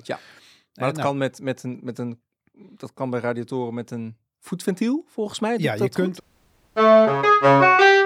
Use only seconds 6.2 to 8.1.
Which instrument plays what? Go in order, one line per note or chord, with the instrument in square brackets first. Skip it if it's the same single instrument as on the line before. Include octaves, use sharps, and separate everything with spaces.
[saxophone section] A3
C#3
G#4
C#3
F#4
G4